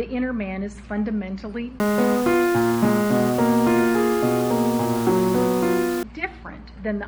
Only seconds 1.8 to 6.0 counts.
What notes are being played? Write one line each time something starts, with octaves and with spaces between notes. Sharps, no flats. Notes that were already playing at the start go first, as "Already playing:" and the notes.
Already playing: G#3
B3
F4
A#2
G#3
B2
A#3
F4
G#4
B2
A#3
A#2
F#3
B3
F4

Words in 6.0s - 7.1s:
different than the